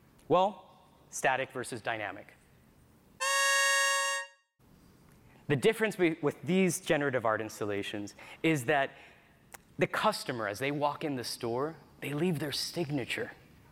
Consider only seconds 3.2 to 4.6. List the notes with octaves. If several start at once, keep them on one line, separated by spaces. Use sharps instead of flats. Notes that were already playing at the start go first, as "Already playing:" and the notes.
C#5 A#5